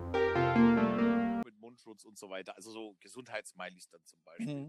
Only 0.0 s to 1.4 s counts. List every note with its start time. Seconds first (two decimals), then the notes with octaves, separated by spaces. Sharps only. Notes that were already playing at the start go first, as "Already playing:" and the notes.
Already playing: F2
0.14 G4 A#4
0.35 C3 F4 A4
0.56 A#3
0.76 G3 A3
0.98 A#3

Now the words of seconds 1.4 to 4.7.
mit Mundschutz und so weiter. Also so Gesundheitssmileys dann zum Beispiel.